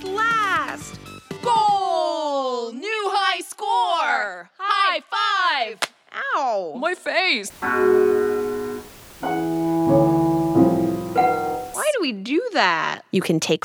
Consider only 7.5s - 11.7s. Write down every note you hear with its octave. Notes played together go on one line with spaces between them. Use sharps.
G#2 B2 F#4
E3 G#4 B4 F#5
D2 D#4 C#5
C2 A2 F3
D#3 B4 F#5